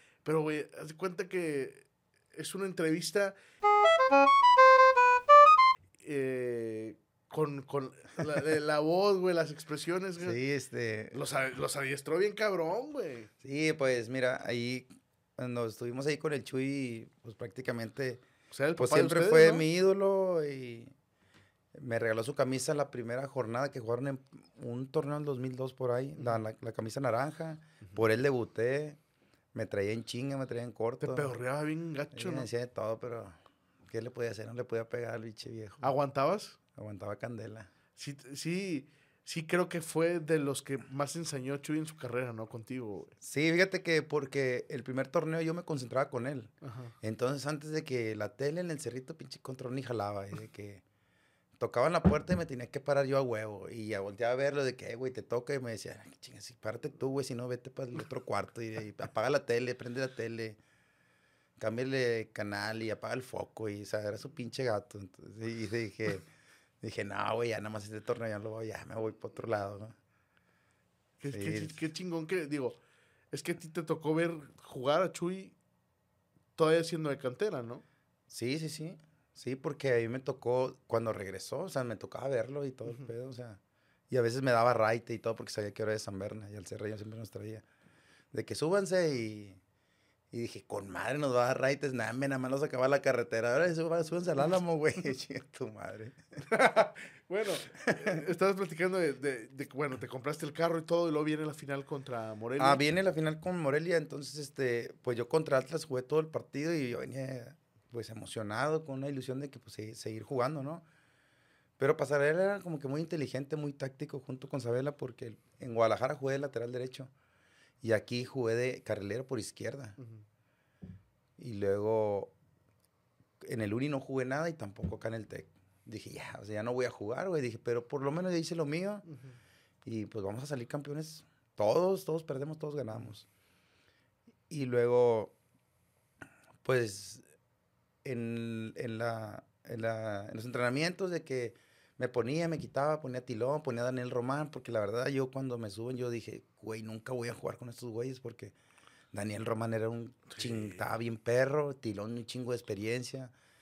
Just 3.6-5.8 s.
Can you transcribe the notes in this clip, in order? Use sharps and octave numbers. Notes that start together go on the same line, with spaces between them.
G#4
E5
C5
C#4
C#6
B5
C5
C5
B4
D5
D#6
C6